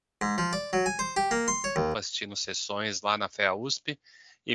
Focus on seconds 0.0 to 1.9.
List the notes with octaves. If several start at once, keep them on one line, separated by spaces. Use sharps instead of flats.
G#2
F3
D5
F#3
G#5
C5
G4
A#3
C6
C#5
D#2